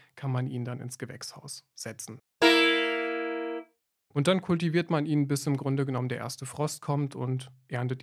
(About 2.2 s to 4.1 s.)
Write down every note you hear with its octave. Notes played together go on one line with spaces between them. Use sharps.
A#3 E4 A#4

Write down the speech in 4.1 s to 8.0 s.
Und dann kultiviert man ihn, bis im Grunde genommen der erste Frost kommt und erntet